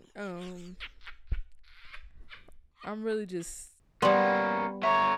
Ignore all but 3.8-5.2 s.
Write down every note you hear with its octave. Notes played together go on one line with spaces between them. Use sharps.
G3 A#3 B3 C#4 D5 C6 F#7
D3 C#5 E5 A#5